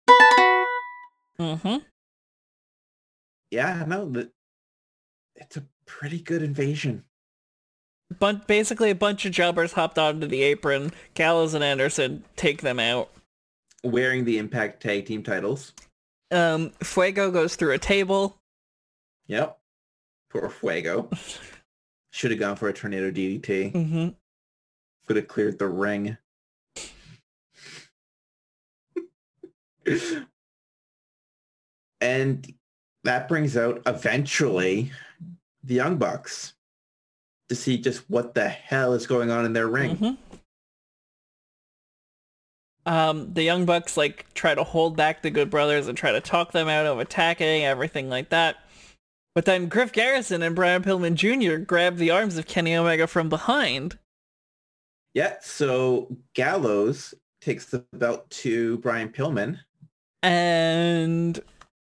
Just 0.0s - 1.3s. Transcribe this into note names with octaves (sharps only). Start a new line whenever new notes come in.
B4 B5
A5
B5
F#4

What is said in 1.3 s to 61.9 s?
Mm-hmm. Yeah, no, it's a pretty good invasion. Bun- basically, a bunch of jobbers hopped onto the apron. Gallows and Anderson take them out. Wearing the impact tag team titles. Um, Fuego goes through a table. Yep. Poor Fuego. Should have gone for a tornado DDT. Mm-hmm. Could have cleared the ring. and that brings out eventually the Young Bucks to see just what the hell is going on in their ring. Mm-hmm. Um, the Young Bucks like try to hold back the Good Brothers and try to talk them out of attacking, everything like that. But then Griff Garrison and Brian Pillman Jr. grab the arms of Kenny Omega from behind. Yeah, so Gallows takes the belt to Brian Pillman. and